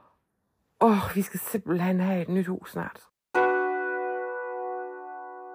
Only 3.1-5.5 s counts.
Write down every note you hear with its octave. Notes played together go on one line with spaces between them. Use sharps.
D4 F#4 B4